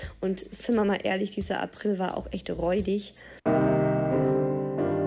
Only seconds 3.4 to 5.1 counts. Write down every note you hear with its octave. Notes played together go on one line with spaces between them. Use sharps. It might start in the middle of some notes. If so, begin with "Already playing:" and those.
C2 C3 D#3 A#3 D#4
D3 G3 C4
G2 D#3 G3 D4 F4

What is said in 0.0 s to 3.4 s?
Und sind wir mal ehrlich, dieser April war auch echt räudig.